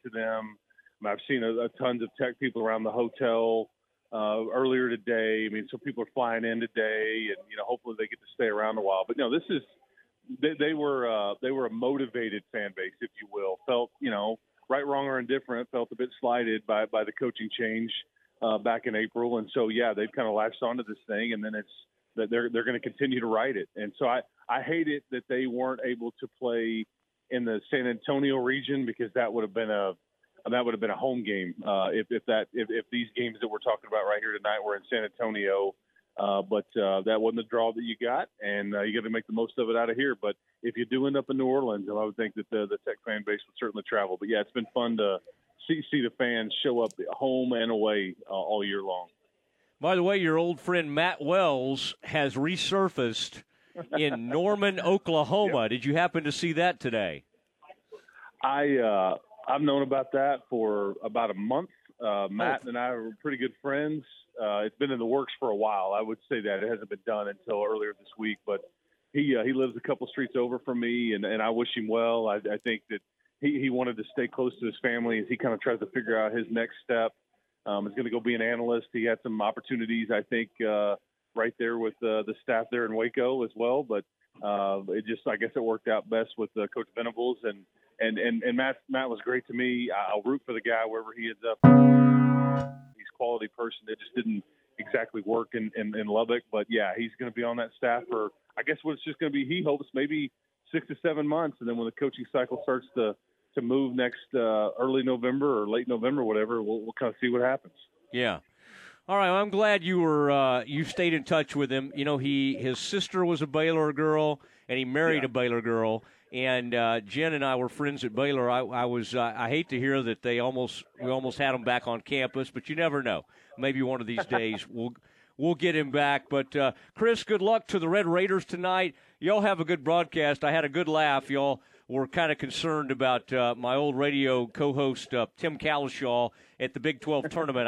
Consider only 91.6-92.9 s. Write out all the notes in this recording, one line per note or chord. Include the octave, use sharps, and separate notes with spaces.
C#3 B3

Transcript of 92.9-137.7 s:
He's a quality person. It just didn't exactly work in, in, in Lubbock, but yeah, he's going to be on that staff for. I guess what it's just going to be. He hopes maybe six to seven months, and then when the coaching cycle starts to to move next uh, early November or late November, whatever, we'll, we'll kind of see what happens. Yeah. All right, well, I'm glad you were uh, you stayed in touch with him. You know, he his sister was a Baylor girl, and he married yeah. a Baylor girl. And uh, Jen and I were friends at Baylor. I, I was uh, I hate to hear that they almost we almost had him back on campus, but you never know. Maybe one of these days we'll we'll get him back. But uh, Chris, good luck to the Red Raiders tonight. Y'all have a good broadcast. I had a good laugh. Y'all were kind of concerned about uh, my old radio co-host uh, Tim Cowlishaw at the Big 12 tournament.